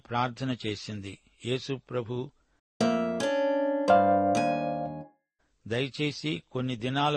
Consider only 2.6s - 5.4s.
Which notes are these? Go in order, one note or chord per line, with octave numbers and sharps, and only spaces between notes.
F2 A#3 E5
C#4 D4
G2 C5 D5 F5
D#2 G#5